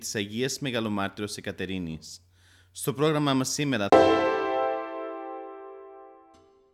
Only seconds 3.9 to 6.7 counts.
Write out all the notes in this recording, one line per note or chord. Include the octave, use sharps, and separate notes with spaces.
E4 G4 A4 C5 E5